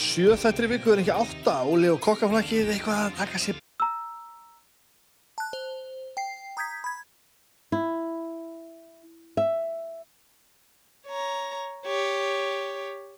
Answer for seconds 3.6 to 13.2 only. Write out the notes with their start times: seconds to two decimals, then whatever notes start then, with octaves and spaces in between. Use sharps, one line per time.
3.80 A#5 E6
5.38 A5 F#6
5.53 C5
6.17 G5 C7
6.57 A#5 D#6 G6 G#6 B6
6.84 B5 G#6
7.72 E4
9.37 E5
11.06 C#5 A#5
11.86 G4 C#5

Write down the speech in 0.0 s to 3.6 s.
sjö þættir í viku er ekki átta, Óli og kokkaflakkið eitthvað að taka sér